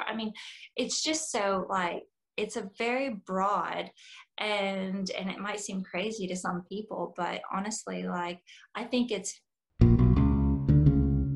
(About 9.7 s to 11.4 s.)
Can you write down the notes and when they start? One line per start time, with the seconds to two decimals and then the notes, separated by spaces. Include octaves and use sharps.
9.81 A#1 A#2
9.99 B1 B2
10.16 C#2 C#3
10.69 D2 D3
10.86 C#2 C#3